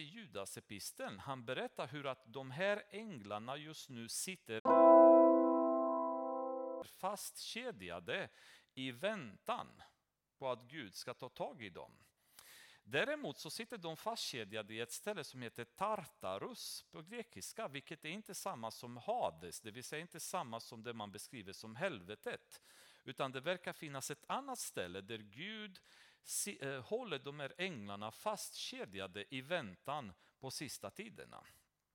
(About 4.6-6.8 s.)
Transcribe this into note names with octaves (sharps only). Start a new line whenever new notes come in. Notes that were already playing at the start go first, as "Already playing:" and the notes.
C4 E4 B4